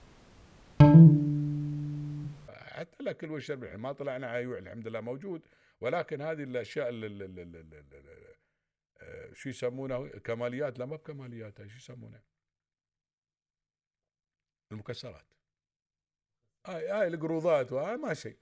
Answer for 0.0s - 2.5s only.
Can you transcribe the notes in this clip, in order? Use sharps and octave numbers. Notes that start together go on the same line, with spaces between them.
D3
E3
D3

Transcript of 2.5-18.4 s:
حتى الاكل والشرب. الحين ما طلعنا عيوع الحمد لله موجود. ولكن هذه الأشياء ال- ال- ال- ال- ال- ال- آه، شو يسمونه؟ كماليات؟ لا ما بكماليات شو يسمونه؟ المكسرات. هاي هاي القروضات وهاي ما شيء.